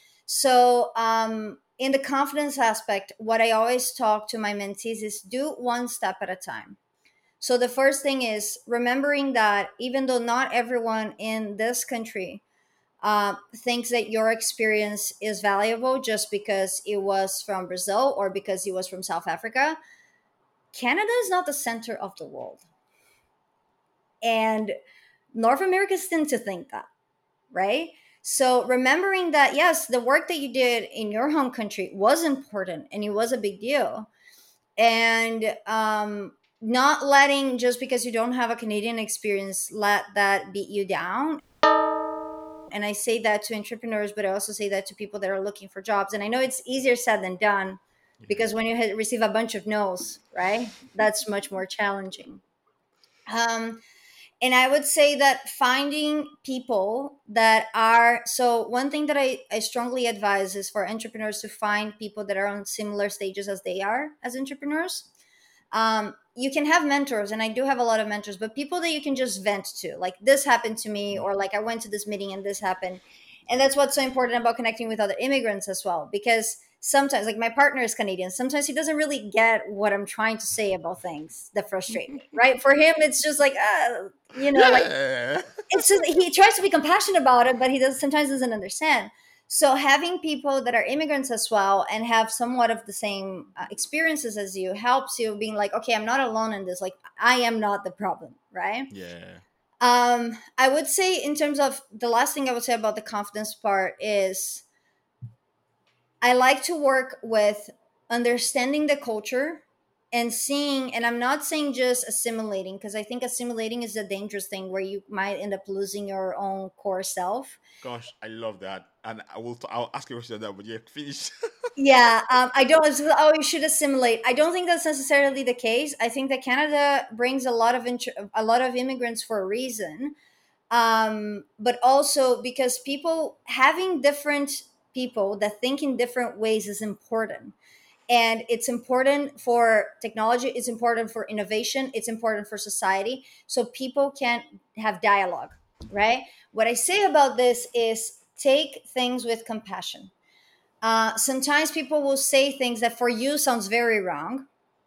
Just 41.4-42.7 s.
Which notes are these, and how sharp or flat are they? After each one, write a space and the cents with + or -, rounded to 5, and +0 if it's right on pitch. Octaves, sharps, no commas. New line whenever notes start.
D#4 +20 A4 +0 D#5 -45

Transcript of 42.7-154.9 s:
And I say that to entrepreneurs, but I also say that to people that are looking for jobs. And I know it's easier said than done because when you receive a bunch of no's, right, that's much more challenging. Um, and i would say that finding people that are so one thing that I, I strongly advise is for entrepreneurs to find people that are on similar stages as they are as entrepreneurs um, you can have mentors and i do have a lot of mentors but people that you can just vent to like this happened to me or like i went to this meeting and this happened. And that's what's so important about connecting with other immigrants as well because sometimes like my partner is canadian. Sometimes he doesn't really get what i'm trying to say about things that frustrate me right? For him it's just like uh, you know like it's just, he tries to be compassionate about it but he does sometimes doesn't understand so having people that are immigrants as well and have somewhat of the same uh, experiences as you helps you being like okay i'm not alone in this. Like i am not the problem right? Yeah. Um i would say in terms of the last thing i would say about the confidence part is I like to work with understanding the culture and seeing and i'm not saying just assimilating because i think assimilating is a dangerous thing where you might end up losing your own core self. Gosh i love that and i will i'll ask you a question that but yeah finish. Yeah um, i don't oh you should assimilate. I don't think that's necessarily the case. I think that canada brings a lot of int- a lot of immigrants for a reason um, but also because people having different people that think in different ways is important. And it's important for technology it's important for innovation it's important for society so people can have dialogue right? What i say about this is take things with compassion. Uh, sometimes people will say things that for you sounds very wrong